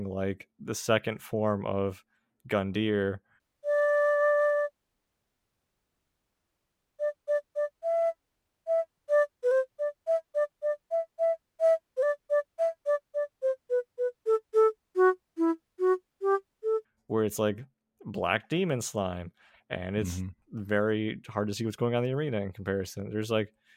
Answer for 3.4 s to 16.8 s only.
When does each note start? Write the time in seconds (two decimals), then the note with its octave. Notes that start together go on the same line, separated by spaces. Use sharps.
3.65 D5
7.00 D5
7.28 D5
7.56 D5
7.84 E5
8.68 E5
9.10 D5
9.44 B4
9.51 C5
9.79 D5
10.07 E5
10.35 D5
10.63 D5
10.91 E5
11.19 E5
11.61 E5
11.97 C5
12.02 D5
12.30 D5
12.59 E5
12.86 D5
13.15 D5
13.42 C5
13.70 B4
13.98 B4
14.26 A4
14.54 A4
14.96 F#4
15.38 E4
15.80 F#4
16.22 G4
16.63 A4